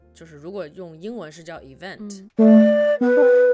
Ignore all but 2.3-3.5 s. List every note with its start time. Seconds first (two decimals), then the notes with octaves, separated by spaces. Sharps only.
2.38 A3 D5
3.01 B3 B4
3.17 D4
3.22 C4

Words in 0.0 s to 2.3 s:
就是如果用英文是叫 event，、嗯。